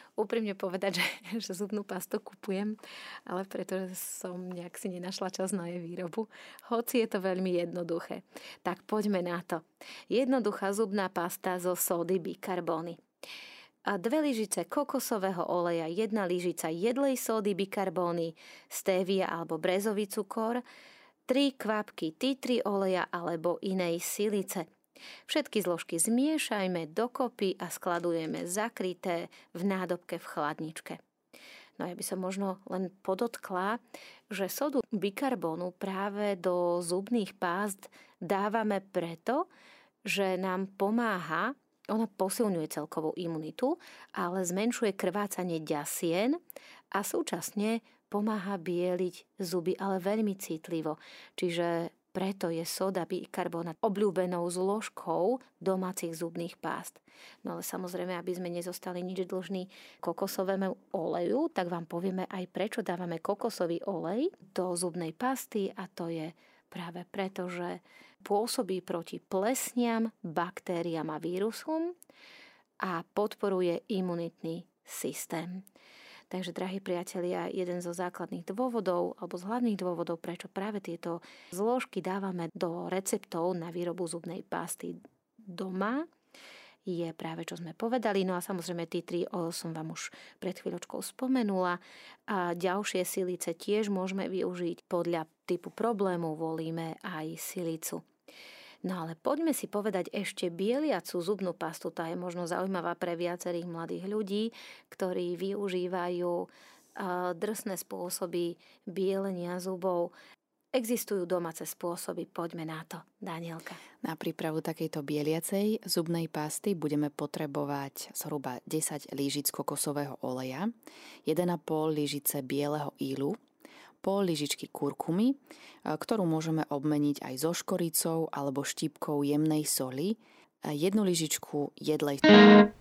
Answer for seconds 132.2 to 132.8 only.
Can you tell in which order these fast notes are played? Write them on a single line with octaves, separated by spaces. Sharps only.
D#4 G#3 A#3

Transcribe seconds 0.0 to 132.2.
úprimne povedať, že, že zubnú pastu kupujem, ale pretože som nejak si nenašla čas na jej výrobu. Hoci je to veľmi jednoduché. Tak poďme na to. Jednoduchá zubná pasta zo sódy bikarbóny. A dve lyžice kokosového oleja, jedna lyžica jedlej sódy bikarbóny, stevia alebo brezový cukor, 3 kvapky titri oleja alebo inej silice. Všetky zložky zmiešajme dokopy a skladujeme zakryté v nádobke v chladničke. No ja by som možno len podotkla, že sodu bikarbonu práve do zubných pást dávame preto, že nám pomáha, ona posilňuje celkovú imunitu, ale zmenšuje krvácanie ďasien a súčasne pomáha bieliť zuby, ale veľmi citlivo. Čiže preto je soda bikarbonát obľúbenou zložkou domácich zubných pást. No ale samozrejme, aby sme nezostali nič dlžní kokosovému oleju, tak vám povieme aj prečo dávame kokosový olej do zubnej pasty a to je práve preto, že pôsobí proti plesniam, baktériám a vírusom a podporuje imunitný systém. Takže, drahí priatelia, jeden zo základných dôvodov alebo z hlavných dôvodov, prečo práve tieto zložky dávame do receptov na výrobu zubnej pasty doma, je práve, čo sme povedali. No a samozrejme, tí tri som vám už pred chvíľočkou spomenula. A ďalšie silice tiež môžeme využiť. Podľa typu problému volíme aj silicu. No ale poďme si povedať ešte bieliacu zubnú pastu. Tá je možno zaujímavá pre viacerých mladých ľudí, ktorí využívajú drsné spôsoby bielenia zubov. Existujú domáce spôsoby, poďme na to, Danielka. Na prípravu takejto bieliacej zubnej pasty budeme potrebovať zhruba 10 lížic kokosového oleja, 1,5 lížice bieleho ílu, pol lyžičky kurkumy, e, ktorú môžeme obmeniť aj so škoricou alebo štipkou jemnej soli, e, jednu lyžičku jedlej